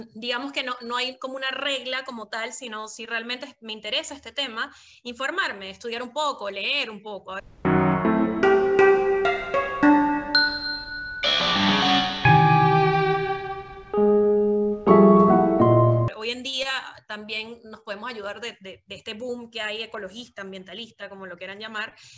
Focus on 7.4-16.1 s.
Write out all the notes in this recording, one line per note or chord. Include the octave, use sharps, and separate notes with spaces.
F#2 D#3 F#3 F#4
A3 C4 E4
G4
G4
F5
C#5
D4
F#6
D5 E5
F3 D5
G2
C#3
C#4 F#5
C3 D#3 E3 G4 G#5
G#3 G#4
F3 G3 G#4 A4 E5 C#6
A#3 E4 E5 F#5
A#2 D#5 C6